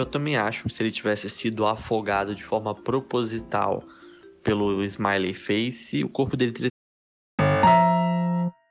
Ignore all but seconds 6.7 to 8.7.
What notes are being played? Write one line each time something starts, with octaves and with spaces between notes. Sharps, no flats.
G1 D3
F3 E5 A#5